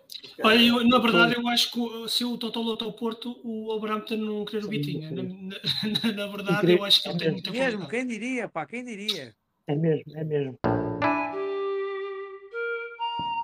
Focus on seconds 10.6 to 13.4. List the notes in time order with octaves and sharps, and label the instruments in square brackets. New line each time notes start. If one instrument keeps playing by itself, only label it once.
[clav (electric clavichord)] A#1 A2
[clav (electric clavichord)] D4 E4 [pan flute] G#5
[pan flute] G4
A#4
A#5